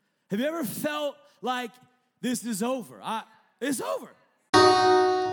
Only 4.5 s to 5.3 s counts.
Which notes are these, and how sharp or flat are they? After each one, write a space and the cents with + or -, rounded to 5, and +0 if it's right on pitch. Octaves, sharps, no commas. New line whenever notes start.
D#4 +0 F#4 +0